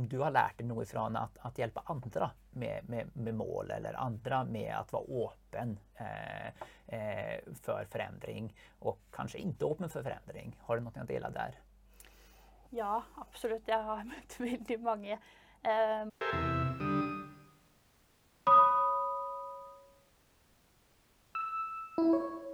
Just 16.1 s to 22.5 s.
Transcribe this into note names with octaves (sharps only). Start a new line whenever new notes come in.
G4 A4 A#4 C5 E5 G#5
E2 C3 E5
D3 G3 D#6
C#5 B5 D#6
E6
E4
C#5